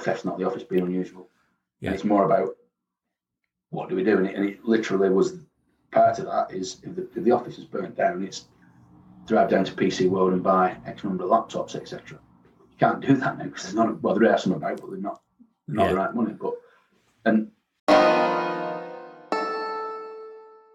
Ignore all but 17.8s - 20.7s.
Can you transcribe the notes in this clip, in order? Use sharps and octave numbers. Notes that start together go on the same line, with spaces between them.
D#3 F3 B3 D#4 F4
A4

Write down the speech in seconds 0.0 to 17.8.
theft's not the office being unusable. Yeah. it's more about what do we do, and it, and it, literally was part of that is if the, if the office is burnt down, it's drive down to PC World and buy X number of laptops, etc. You can't do that now because there's not well there are some about, but they're not they're not yeah. the right money. But and